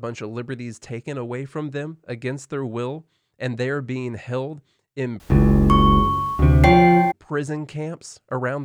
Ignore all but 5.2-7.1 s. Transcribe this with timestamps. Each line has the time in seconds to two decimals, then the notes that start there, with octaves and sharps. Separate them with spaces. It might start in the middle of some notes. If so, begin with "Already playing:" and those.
5.30 F#1 C#2
5.70 C#6
6.39 D2 C3
6.64 F3 C#5 G5 C7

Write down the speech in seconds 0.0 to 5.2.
bunch of liberties taken away from them against their will, and they're being held in